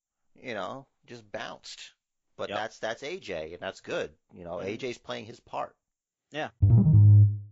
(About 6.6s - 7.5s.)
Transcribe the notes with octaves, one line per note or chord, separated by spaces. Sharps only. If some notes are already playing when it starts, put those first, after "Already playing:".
G2
A#2
G3
D#3
G#2